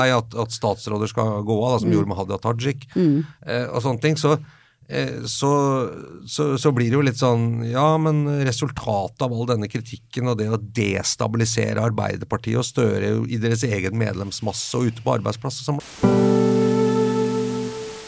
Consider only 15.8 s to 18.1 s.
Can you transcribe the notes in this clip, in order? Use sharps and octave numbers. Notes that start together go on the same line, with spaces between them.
B2 G3 A4